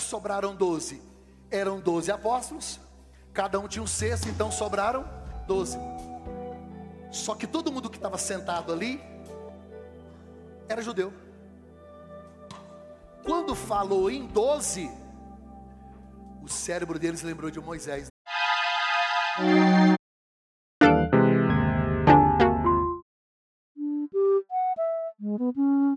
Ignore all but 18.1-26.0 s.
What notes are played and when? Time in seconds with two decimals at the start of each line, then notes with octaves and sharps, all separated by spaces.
18.25 F5 G#5 A5 B5 D#6 G6
19.35 F#3 D#4 G5 A6 C7
20.81 D#2 E3 G3 D4 A4 F5 F#6 D7
21.13 C3 E3 G#3
21.49 G1 D#2 G#6
22.07 D3 F3 D4 G#5 A5
22.40 A#3 F#4
22.64 F4 C6
23.77 D4
24.13 G4
24.51 F#5
24.77 E5
25.20 G#3
25.39 B3
25.56 C#4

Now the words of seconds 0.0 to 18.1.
sobraram doze. Eram doze apóstolos, cada um tinha um cesto, então sobraram doze. Só que todo mundo que estava sentado ali era judeu. Quando falou em doze, o cérebro deles lembrou de Moisés